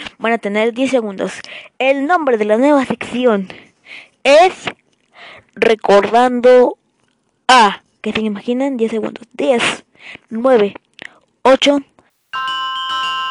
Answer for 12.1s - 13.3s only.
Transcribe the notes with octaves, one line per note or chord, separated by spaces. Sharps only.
C6 E6 G6 F7
F#7
G7
C6 E6 G6 F#7
F7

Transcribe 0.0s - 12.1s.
Van a tener 10 segundos. El nombre de la nueva sección es Recordando a. ¿Qué se imaginan? 10 segundos. 10, 9, 8,